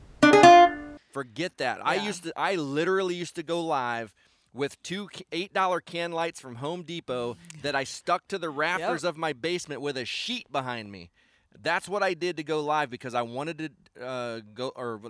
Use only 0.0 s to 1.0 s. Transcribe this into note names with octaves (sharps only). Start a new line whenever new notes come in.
D4
G#4
F4